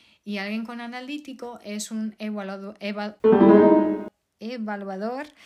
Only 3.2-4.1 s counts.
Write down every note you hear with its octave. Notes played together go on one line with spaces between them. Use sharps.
A3
G3
E4
G#3
D#4